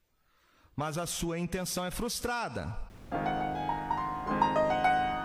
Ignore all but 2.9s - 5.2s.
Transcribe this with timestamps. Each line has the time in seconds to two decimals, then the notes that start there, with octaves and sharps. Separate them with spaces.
3.12 F2 D#3 G#3 F5
3.26 F#5
3.41 F#5
3.55 G#5
3.69 A#5
3.91 A#5
3.97 C6
4.26 F2 D#3 G#3 C6
4.41 A#5
4.56 D#5
4.70 F#5
4.84 F#5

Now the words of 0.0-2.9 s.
mas a sua intenção é frustrada